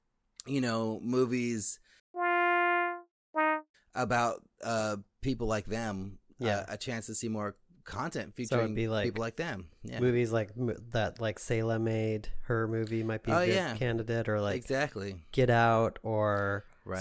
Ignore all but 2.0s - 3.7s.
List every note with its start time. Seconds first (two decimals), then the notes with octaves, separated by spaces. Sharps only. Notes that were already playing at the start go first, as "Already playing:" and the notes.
2.16 F4
3.35 D#4